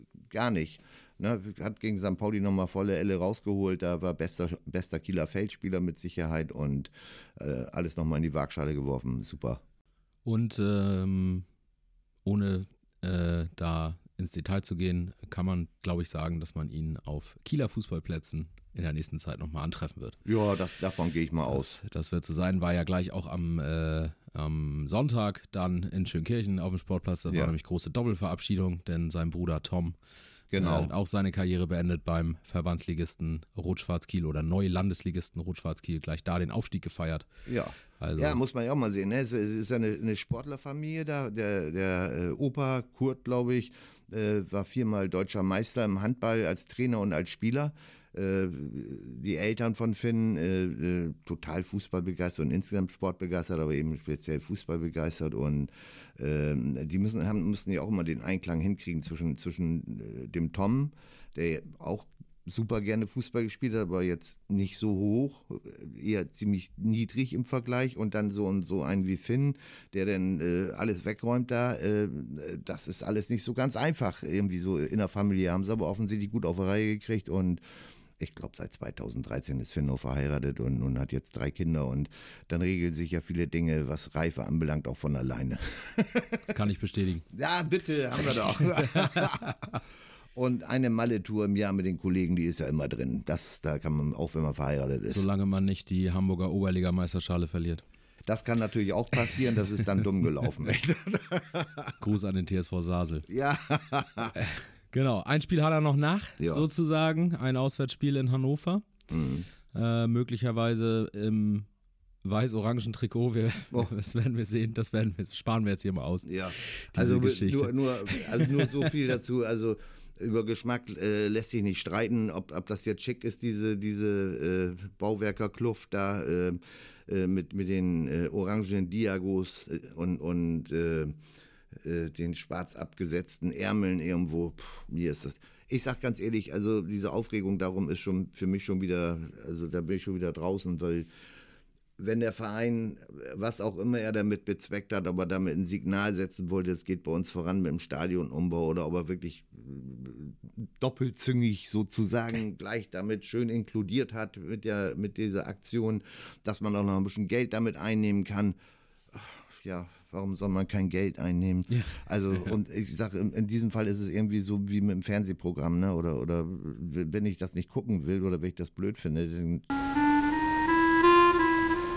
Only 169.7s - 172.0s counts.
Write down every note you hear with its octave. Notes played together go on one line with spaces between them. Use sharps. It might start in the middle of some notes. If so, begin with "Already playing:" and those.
Already playing: C#4
D4
D4
D#4
E4
F4
F4
E4
E4
F4